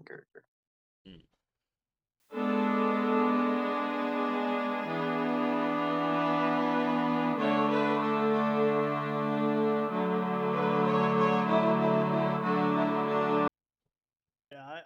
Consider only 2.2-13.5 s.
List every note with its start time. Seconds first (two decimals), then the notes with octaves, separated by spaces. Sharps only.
2.33 G#3 B3 D4 A4
3.61 G#4
4.87 E3 B3 D4
6.12 B4
7.38 D3 A3 D4 C#5
7.70 B4
8.01 A4
8.33 A4
9.91 D3 F#3 A3
10.54 B4
10.85 C#5
11.17 C#5
11.48 E4
11.79 E4
12.11 E4
12.43 D3 F#3 A3 D4 F#4
12.74 E4
13.06 D4